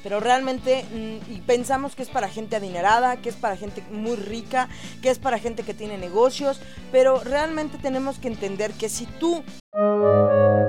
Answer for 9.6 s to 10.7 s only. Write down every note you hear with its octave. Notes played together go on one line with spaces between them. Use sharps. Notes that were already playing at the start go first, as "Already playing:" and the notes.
G#3 D#5
G#2 D5
G#2 C#5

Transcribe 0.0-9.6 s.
Pero realmente y pensamos que es para gente adinerada, que es para gente muy rica, que es para gente que tiene negocios, pero realmente tenemos que entender que si tú